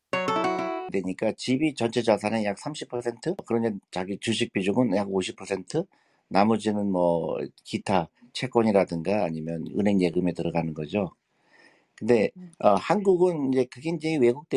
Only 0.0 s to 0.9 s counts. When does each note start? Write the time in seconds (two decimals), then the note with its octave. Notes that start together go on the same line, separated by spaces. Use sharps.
0.13 F#3 C#5
0.28 A4
0.36 E4
0.44 F#4
0.58 E4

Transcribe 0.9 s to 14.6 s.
되니까 집이 전체 자산의 약 30%, 그러면 자기 주식 비중은 약 50%, 나머지는 뭐 기타 채권이라든가 아니면 은행 예금에 들어가는 거죠. 근데 음. 어, 한국은 이제 그게 이제 왜곡돼